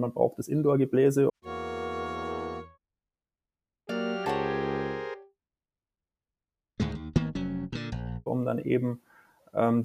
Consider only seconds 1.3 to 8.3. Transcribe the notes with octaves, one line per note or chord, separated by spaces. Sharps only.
E2 A#3 F#4 A#4 C#5
F#3 A#3 G4 D5 F5 F6
C#2 G#4 A#4 C5 C#5 F#5 A5
D2 A2 D#3 G#3
D#2
G#1 D#3 A#3 B3
F1 F#3 C#4
A#2 D3
A#1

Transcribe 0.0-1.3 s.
man braucht das Indoor-Gebläse,